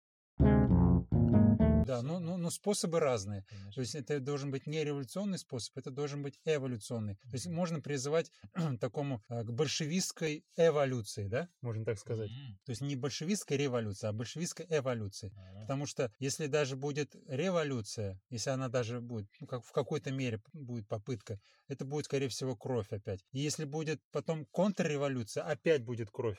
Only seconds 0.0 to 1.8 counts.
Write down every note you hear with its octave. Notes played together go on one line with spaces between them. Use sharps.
D2 C3 F#3 G#3
B1 F2
G#1 D#2 A#2
F1 G#2 G#3 A#3
A#1 D#2 A3